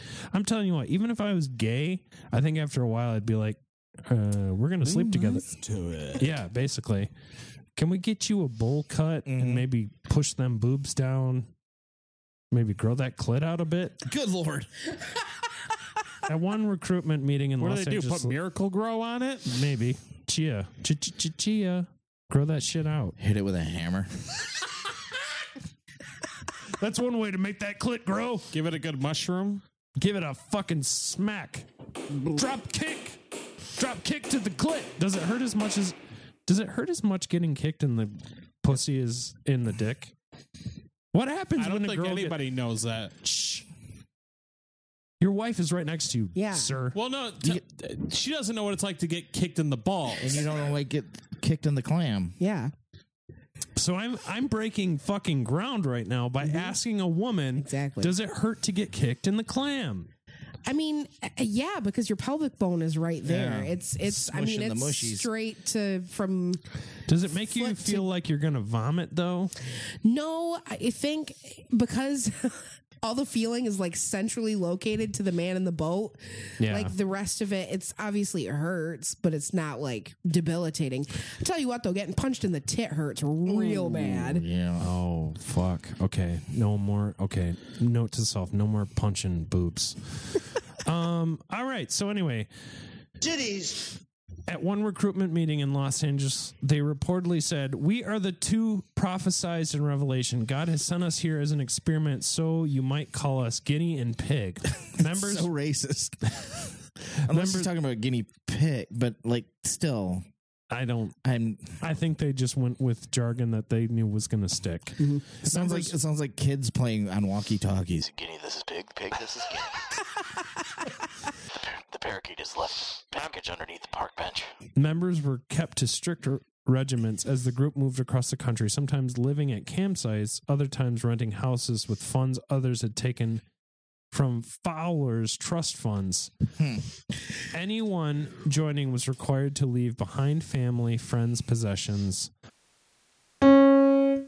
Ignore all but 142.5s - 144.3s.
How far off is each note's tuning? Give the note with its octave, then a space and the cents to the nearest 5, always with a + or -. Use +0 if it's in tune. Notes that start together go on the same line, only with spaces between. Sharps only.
C#4 -20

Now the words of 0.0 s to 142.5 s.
I'm telling you what, even if I was gay, I think after a while I'd be like, uh, we're gonna sleep together. To. Yeah, basically. Can we get you a bowl cut Mm-hmm. and maybe push them boobs down? Maybe grow that clit out a bit. Good lord. At one recruitment meeting in What do Los they do? Put Miracle-Gro on it? maybe chia, Ch- ch- ch- chia, grow that shit out. Hit it with a hammer. That's one way to make that clit grow. Give it a good mushroom. Give it a fucking smack. Drop kick. Drop kick to the clit. Does it hurt as much as? Does it hurt as much getting kicked in the pussy as in the dick? What happens I don't when a think girl get- anybody knows that. Shh. Your wife is right next to you, Yeah. sir. Well, no, t- she doesn't know what it's like to get kicked in the ball, And you don't like get kicked in the clam. Yeah. So I'm I'm breaking fucking ground right now by asking a woman, Mm-hmm. Exactly. does it hurt to get kicked in the clam? I mean, uh, yeah, because your pelvic bone is right there. Yeah. It's it's. I mean, Smushing the it's straight to from. Does it make you Foot to- feel like you're gonna vomit though? No, I think because all the feeling is like centrally located to the man in the boat. Yeah. Like the rest of it, it's obviously it hurts, but it's not like debilitating. I tell you what, though, getting punched in the tit hurts real bad. Yeah. Oh fuck. Okay. No more okay. Note to self, no more punching boobs. um, all right. So anyway, Titties. At one recruitment meeting in Los Angeles, they reportedly said, We are the two prophesized in Revelation. God has sent us here as an experiment, so you might call us guinea and pig. Members, so racist. Unless Members- you're talking about guinea pig, but like still, I don't, I'm. I think they just went with jargon that they knew was going to stick. Mm-hmm. It sounds like it sounds like kids playing on walkie talkies. Guinea, this is pig. Pig, this is guinea. the, par- parakeet has left package underneath the park bench. Members were kept to stricter regiments as the group moved across the country, sometimes living at campsites, other times renting houses with funds others had taken from Fowler's trust funds. Hmm. Anyone joining was required to leave behind family, friends, possessions,